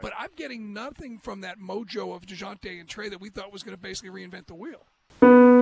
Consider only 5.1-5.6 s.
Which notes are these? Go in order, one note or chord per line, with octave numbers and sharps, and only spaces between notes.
B3